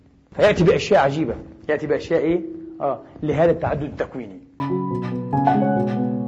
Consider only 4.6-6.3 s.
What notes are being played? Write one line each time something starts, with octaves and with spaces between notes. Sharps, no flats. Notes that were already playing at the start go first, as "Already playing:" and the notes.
Already playing: C#3 B5
F#3
B2
B3
C#3 G#5
F#5
G#3
C#5
B2
B3